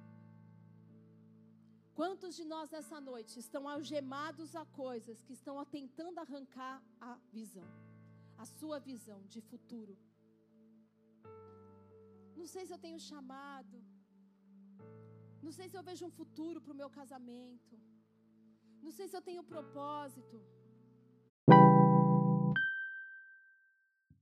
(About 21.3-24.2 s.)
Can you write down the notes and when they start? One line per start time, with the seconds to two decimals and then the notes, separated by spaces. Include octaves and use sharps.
21.48 C#3 E3 G3 B4 G5 B5
22.56 G6